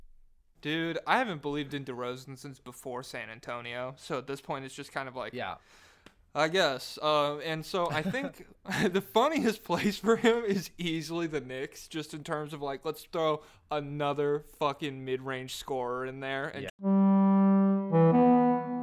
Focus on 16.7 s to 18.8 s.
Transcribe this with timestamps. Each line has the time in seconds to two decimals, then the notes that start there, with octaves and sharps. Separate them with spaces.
16.82 G3
17.92 E3
18.13 B3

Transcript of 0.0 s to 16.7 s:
Dude, I haven't believed in DeRozan since before San Antonio. So at this point, it's just kind of like, yeah, I guess. Uh, and so I think the funniest place for him is easily the Knicks, just in terms of like, let's throw another fucking mid range scorer in there and yeah.